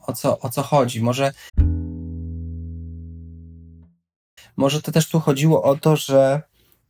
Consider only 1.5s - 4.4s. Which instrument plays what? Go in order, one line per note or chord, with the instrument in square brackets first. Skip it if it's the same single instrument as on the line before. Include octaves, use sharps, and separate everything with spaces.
[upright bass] E2 D4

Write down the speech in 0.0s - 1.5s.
O co, o co chodzi? Może,